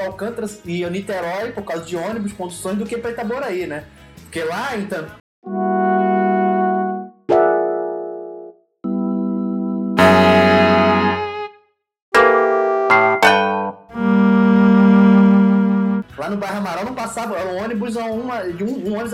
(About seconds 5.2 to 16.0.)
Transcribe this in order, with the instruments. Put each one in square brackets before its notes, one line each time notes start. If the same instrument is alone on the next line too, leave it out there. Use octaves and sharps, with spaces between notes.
[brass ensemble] G3 A#3 E4 F#4
[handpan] F4 G#4 A#4 D5 E5 F#5
[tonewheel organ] G3 B3 E4
[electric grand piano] F#2 [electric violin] G#4 [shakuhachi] E5
[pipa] E3 [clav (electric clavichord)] A#3 [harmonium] G4 [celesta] A4 A#4 F5
[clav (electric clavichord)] A2 [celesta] F6 C7
[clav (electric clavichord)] G2 [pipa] A4 F#5 G5 [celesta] G6 D#7
[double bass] G3 A#3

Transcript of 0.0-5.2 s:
Alcântara e Niterói por causa de ônibus, conduções, do que para Itaboraí, né? Porque lá, então,